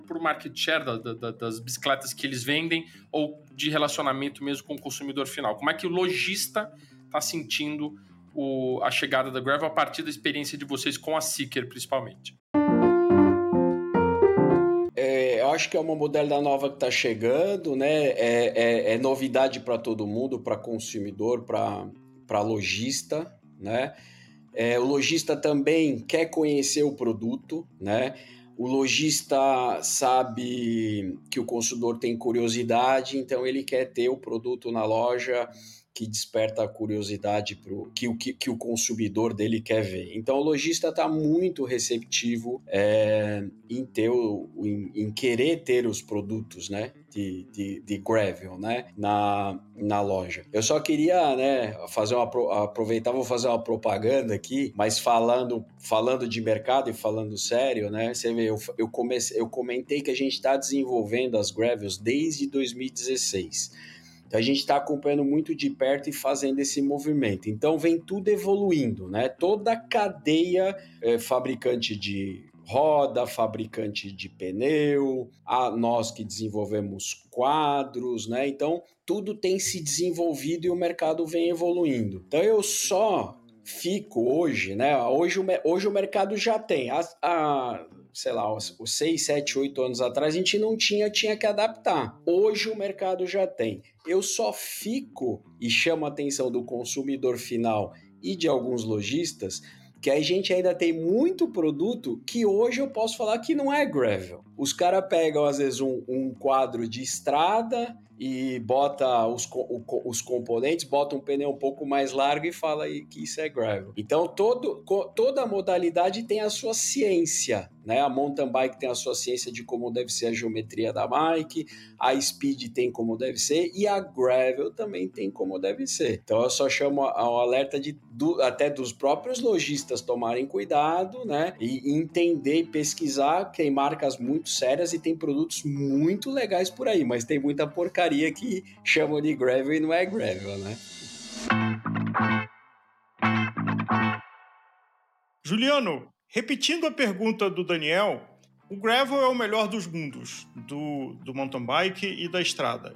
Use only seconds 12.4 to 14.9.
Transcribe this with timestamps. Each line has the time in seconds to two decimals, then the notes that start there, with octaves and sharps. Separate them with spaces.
12.54 D4
12.68 F3 A#3
12.82 F4
13.10 G2 F4
13.18 D4
13.26 F4
13.52 F3 C4
13.94 F2 A#4
14.22 G4
14.37 D3 F3 C4
14.50 F4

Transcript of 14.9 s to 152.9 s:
É, eu acho que é uma modalidade nova que está chegando, né? É, é, é novidade para todo mundo, para consumidor, para lojista né? É, o lojista também quer conhecer o produto, né? O lojista sabe que o consumidor tem curiosidade, então ele quer ter o produto na loja que desperta a curiosidade pro, que, o, que, que o consumidor dele quer ver. Então o lojista está muito receptivo é, em, ter o, em, em, querer ter os produtos né, de, de, de, gravel né, na, na loja. Eu só queria né, fazer uma, aproveitar, vou fazer uma propaganda aqui, mas falando, falando de mercado e falando sério, né, você vê, eu, eu, comecei, eu comentei que a gente está desenvolvendo as gravels desde 2016. Então a gente está acompanhando muito de perto e fazendo esse movimento. Então vem tudo evoluindo, né? Toda a cadeia é, fabricante de roda, fabricante de pneu, a nós que desenvolvemos quadros, né? Então tudo tem se desenvolvido e o mercado vem evoluindo. Então eu só fico hoje, né? Hoje hoje o mercado já tem. A, a, sei lá, os, os 6, 7, 8 anos atrás, a gente não tinha, tinha que adaptar. Hoje o mercado já tem. Eu só fico e chamo a atenção do consumidor final e de alguns lojistas que a gente ainda tem muito produto que hoje eu posso falar que não é gravel. Os caras pegam, às vezes, um, um quadro de estrada e bota os, os componentes, bota um pneu um pouco mais largo e fala que isso é gravel. Então, todo, toda modalidade tem a sua ciência, né? A mountain bike tem a sua ciência de como deve ser a geometria da bike, a speed tem como deve ser e a gravel também tem como deve ser. Então, eu só chamo ao alerta de do, até dos próprios lojistas tomarem cuidado, né? E entender e pesquisar. Tem marcas muito sérias e tem produtos muito legais por aí, mas tem muita porcaria que chamam de gravel e não é gravel, né? Juliano, repetindo a pergunta do Daniel, o gravel é o melhor dos mundos, do, do mountain bike e da estrada.